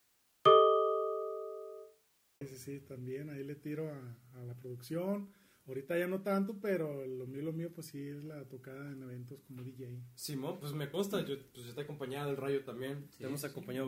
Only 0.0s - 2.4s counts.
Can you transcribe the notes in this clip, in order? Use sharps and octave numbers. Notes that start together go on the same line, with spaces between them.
G4 A4 D#5 D6 D#6 G7